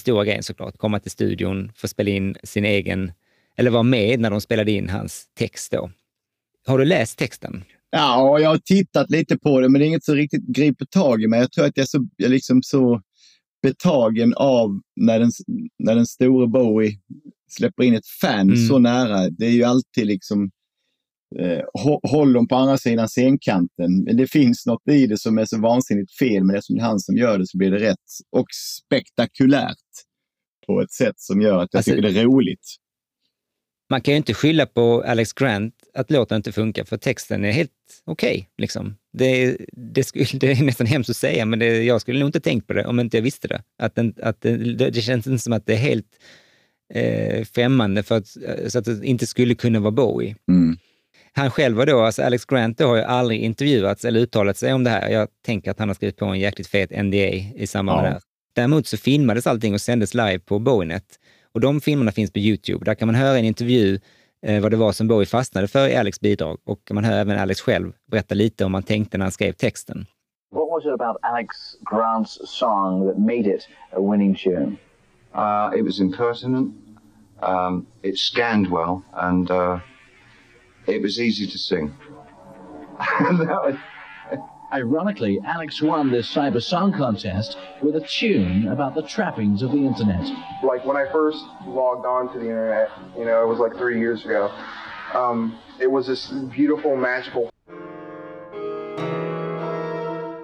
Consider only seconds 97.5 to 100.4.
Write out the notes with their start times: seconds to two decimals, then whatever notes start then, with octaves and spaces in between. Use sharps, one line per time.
97.68 A2 D#3 F3
98.52 A#2 D#3 G#4
98.97 E3 F#3
99.58 E4 A#4